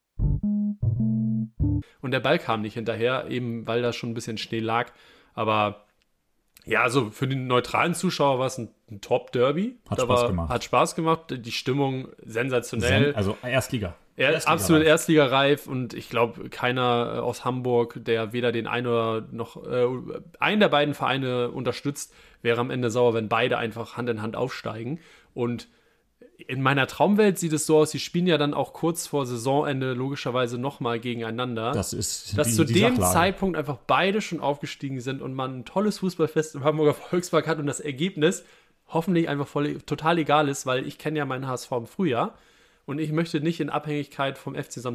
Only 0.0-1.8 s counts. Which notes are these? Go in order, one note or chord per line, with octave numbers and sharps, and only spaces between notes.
F#1 B1 G2 D3
G#3
G#2 B2
B2 A3
D2 G#2 D4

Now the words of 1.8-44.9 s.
und der Ball kam nicht hinterher, eben weil da schon ein bisschen Schnee lag. Aber ja, also für den neutralen Zuschauer war es ein, ein Top-Derby. Hat Spaß gemacht. Hat Spaß gemacht. Die Stimmung sensationell. Also Erstliga. Er ist absolut reif. Erstligareif und ich glaube, keiner äh, aus Hamburg, der weder den einen oder noch äh, einen der beiden Vereine unterstützt, wäre am Ende sauer, wenn beide einfach Hand in Hand aufsteigen. Und in meiner Traumwelt sieht es so aus, sie spielen ja dann auch kurz vor Saisonende logischerweise nochmal gegeneinander Das ist dass die, zu die dem Sachlage. Zeitpunkt einfach beide schon aufgestiegen sind und man ein tolles Fußballfest im Hamburger Volkspark hat und das Ergebnis hoffentlich einfach voll, total egal ist, weil ich kenne ja meinen HSV im Frühjahr und ich möchte nicht in Abhängigkeit vom FC St.